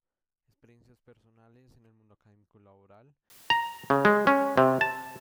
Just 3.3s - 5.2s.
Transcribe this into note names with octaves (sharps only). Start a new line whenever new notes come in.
A#5
C#3
G#3
C#4
C3
A5